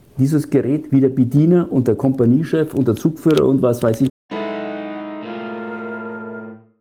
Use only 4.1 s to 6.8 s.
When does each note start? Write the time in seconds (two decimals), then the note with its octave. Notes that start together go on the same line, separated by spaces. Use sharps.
4.31 G#3 D#4 E4 A4 B4 F#5
5.23 A2 F4 A#4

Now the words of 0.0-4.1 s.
dieses Gerät wie der Bediener und der Kompaniechef und der Zugführer und was weiß ich,